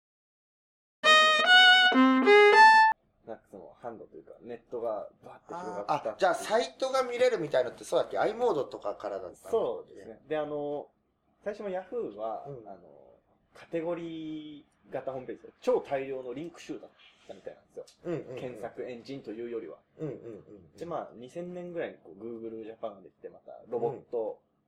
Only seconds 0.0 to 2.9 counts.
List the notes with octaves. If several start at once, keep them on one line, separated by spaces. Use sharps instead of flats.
D#5
F#5
C4
G#4
A5